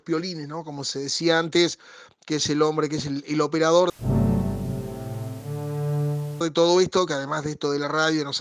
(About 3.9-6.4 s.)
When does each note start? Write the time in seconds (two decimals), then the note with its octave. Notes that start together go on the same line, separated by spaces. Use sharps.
4.02 G1 C3 F#3 G3 A3
4.63 A2 C3
5.44 D3